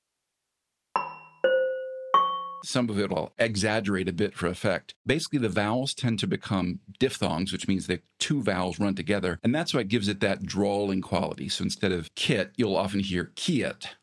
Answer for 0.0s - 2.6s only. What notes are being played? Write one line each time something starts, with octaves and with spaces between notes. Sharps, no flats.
B5
C5
C#6